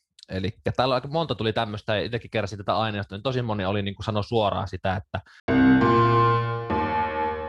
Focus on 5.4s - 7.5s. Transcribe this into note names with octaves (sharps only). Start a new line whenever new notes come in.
C2
A#2
D#2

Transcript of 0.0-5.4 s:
Eli täällä aika monta tuli tämmöistä, ja itsekin keräsin tätä aineistoa, niin tosi moni oli niin kuin sanoi suoraan sitä, että